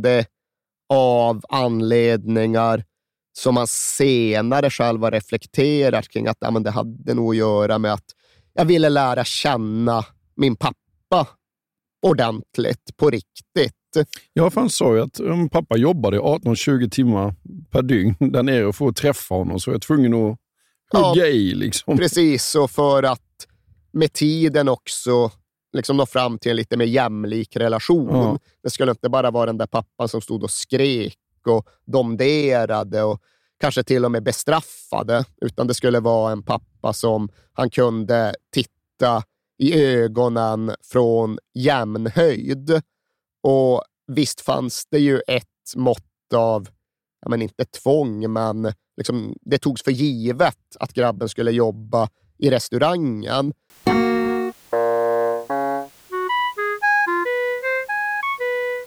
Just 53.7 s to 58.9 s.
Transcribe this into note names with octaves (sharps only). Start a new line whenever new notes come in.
A#3 F#4
A#2
C#3
F#4
B5
G#4
G#5
F4
B4
C5
G#5
C#6
B4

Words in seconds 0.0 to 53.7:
det av anledningar som han senare själv har reflekterat kring att ja, men det hade nog att göra med att jag ville lära känna min pappa ordentligt, på riktigt. Ja, för han sa ju att um, pappa jobbade 18-20 timmar per dygn där nere för att träffa honom så jag är tvungen att Ja, hugga i. Liksom. Precis, och för att med tiden också liksom nå fram till en lite mer jämlik relation. Ja. Det skulle inte bara vara den där pappan som stod och skrek och domderade och kanske till och med bestraffade, utan det skulle vara en pappa som han kunde titta i ögonen från jämnhöjd. Och visst fanns det ju ett mått av, ja, men inte tvång, men liksom, det togs för givet att grabben skulle jobba i restaurangen.